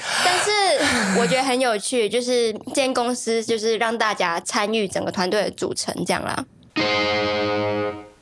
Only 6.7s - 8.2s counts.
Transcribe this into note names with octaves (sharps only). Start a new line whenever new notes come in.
D#4 G#4 C5